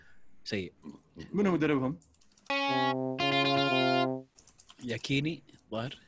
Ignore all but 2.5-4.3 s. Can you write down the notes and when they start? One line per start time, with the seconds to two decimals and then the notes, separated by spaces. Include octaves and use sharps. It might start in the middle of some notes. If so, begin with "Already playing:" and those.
Already playing: C#4
2.69 C3
3.20 C#3 F4
3.32 F4
3.46 F4
3.58 F4
3.70 C3